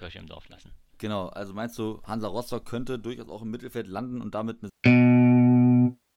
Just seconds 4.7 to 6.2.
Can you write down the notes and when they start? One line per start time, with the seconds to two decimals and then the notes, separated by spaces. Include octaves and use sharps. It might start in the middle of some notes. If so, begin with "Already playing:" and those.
4.86 B2